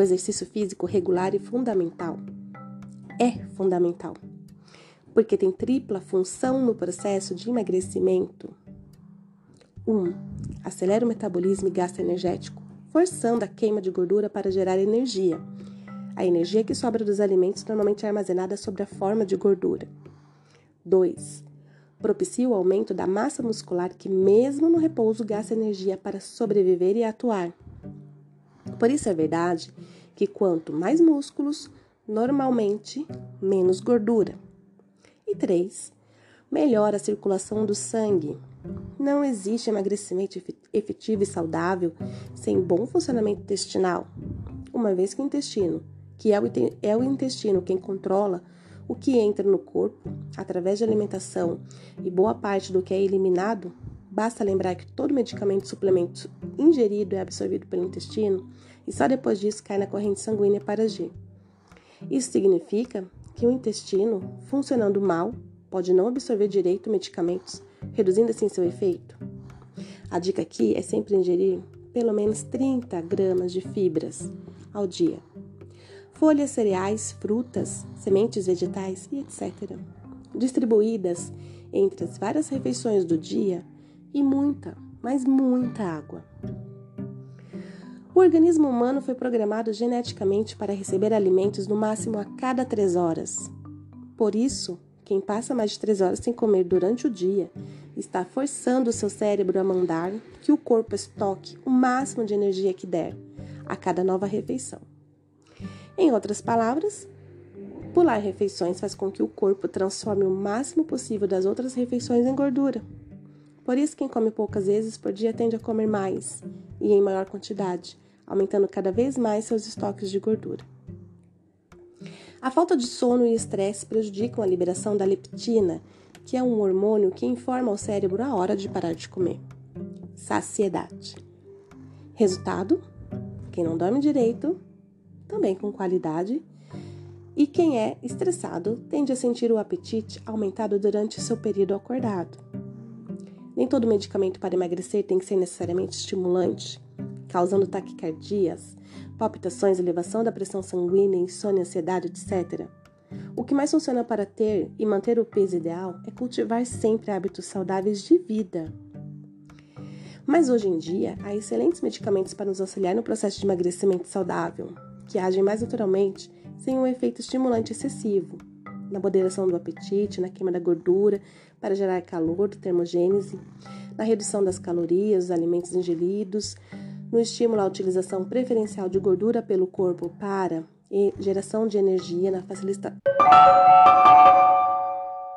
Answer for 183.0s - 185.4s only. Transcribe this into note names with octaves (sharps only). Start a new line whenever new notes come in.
C#5
D6
F#5 A5
E6
C#5
F#5 A5
C#5 D6
F#5 A5 D6
C#5 D6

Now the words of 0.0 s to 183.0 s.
exercício físico regular é fundamental é fundamental, porque tem tripla função no processo de emagrecimento. 1. Um, acelera o metabolismo e gasto energético, forçando a queima de gordura para gerar energia. A energia que sobra dos alimentos normalmente é armazenada sob a forma de gordura. 2. Propicia o aumento da massa muscular que, mesmo no repouso, gasta energia para sobreviver e atuar. Por isso é verdade que quanto mais músculos, normalmente menos gordura. E 3. Melhora a circulação do sangue. Não existe emagrecimento efetivo e saudável sem bom funcionamento intestinal, uma vez que o intestino, que é o, é o intestino quem controla o que entra no corpo através de alimentação e boa parte do que é eliminado, basta lembrar que todo medicamento e suplemento ingerido é absorvido pelo intestino e só depois disso cai na corrente sanguínea para agir. Isso significa que o intestino, funcionando mal, pode não absorver direito medicamentos, reduzindo assim seu efeito. A dica aqui é sempre ingerir pelo menos 30 gramas de fibras ao dia. Folhas, cereais, frutas, sementes vegetais e etc. Distribuídas entre as várias refeições do dia e muita, mas muita água. O organismo humano foi programado geneticamente para receber alimentos no máximo a cada três horas. Por isso, quem passa mais de três horas sem comer durante o dia está forçando o seu cérebro a mandar que o corpo estoque o máximo de energia que der a cada nova refeição. Em outras palavras, pular refeições faz com que o corpo transforme o máximo possível das outras refeições em gordura. Por isso, quem come poucas vezes por dia tende a comer mais e em maior quantidade, aumentando cada vez mais seus estoques de gordura. A falta de sono e estresse prejudicam a liberação da leptina, que é um hormônio que informa ao cérebro a hora de parar de comer. Saciedade. Resultado: quem não dorme direito, também com qualidade, e quem é estressado tende a sentir o apetite aumentado durante seu período acordado. Nem todo medicamento para emagrecer tem que ser necessariamente estimulante causando taquicardias, palpitações, elevação da pressão sanguínea, insônia, ansiedade, etc. O que mais funciona para ter e manter o peso ideal é cultivar sempre hábitos saudáveis de vida. Mas hoje em dia, há excelentes medicamentos para nos auxiliar no processo de emagrecimento saudável, que agem mais naturalmente, sem um efeito estimulante excessivo, na moderação do apetite, na queima da gordura, para gerar calor, termogênese, na redução das calorias, dos alimentos ingeridos, no estímulo à utilização preferencial de gordura pelo corpo para geração de energia, na, facilita